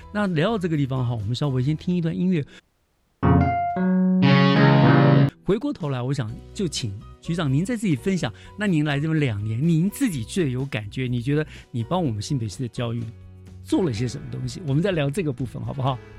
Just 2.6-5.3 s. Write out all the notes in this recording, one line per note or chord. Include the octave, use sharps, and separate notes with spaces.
F2 A#2 C#3
F5
F#3
C#3 C#4
C#2 E3 G#3 C#4
A#2 E3 G3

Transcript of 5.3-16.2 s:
回过头来，我想就请局长您在自己分享。那您来这么两年，您自己最有感觉，你觉得你帮我们新北市的教育做了些什么东西？我们再聊这个部分好不好？